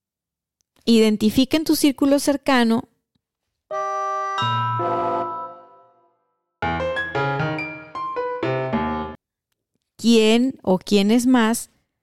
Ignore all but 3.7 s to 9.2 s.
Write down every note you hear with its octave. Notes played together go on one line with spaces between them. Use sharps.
G4 D#5
A#2 B5 E6 G6
G2 B2 F3 F4
E2
C5
G#6
C#3
D#3
D7
C6
B4
C3
D#2